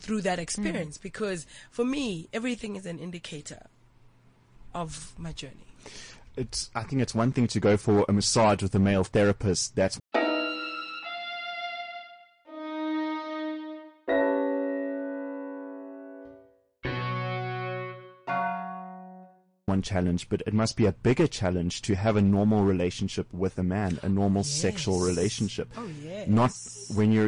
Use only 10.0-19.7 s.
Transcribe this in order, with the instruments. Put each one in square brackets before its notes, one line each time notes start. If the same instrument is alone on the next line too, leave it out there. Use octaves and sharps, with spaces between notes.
[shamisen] D#4 E4 B4 [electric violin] E6 F6
[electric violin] F5
[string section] D#4
[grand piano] C#4 G4 B4 E5 A5 A#6
[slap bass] B2 [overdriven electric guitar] F#4 C#5
[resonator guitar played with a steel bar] F#3 F5 A#5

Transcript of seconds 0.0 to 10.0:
through that experience because for me, everything is an indicator of my journey. It's, I think it's one thing to go for a massage with a male therapist. That's